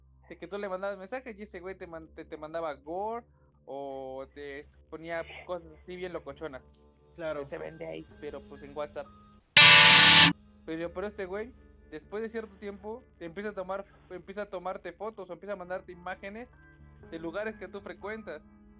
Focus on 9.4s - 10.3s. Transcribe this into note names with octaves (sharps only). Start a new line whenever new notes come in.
E3 D4